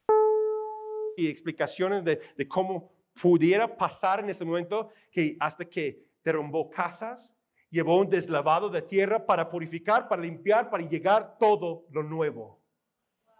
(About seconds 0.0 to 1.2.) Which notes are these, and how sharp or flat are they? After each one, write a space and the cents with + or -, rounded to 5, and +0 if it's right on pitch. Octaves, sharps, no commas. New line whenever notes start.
A4 -35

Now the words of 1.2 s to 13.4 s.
y explicaciones de, cómo pudiera pasar en ese momento que hasta que derrumbó casas, llevó un deslavado de tierra para purificar, para limpiar, para llegar todo lo nuevo.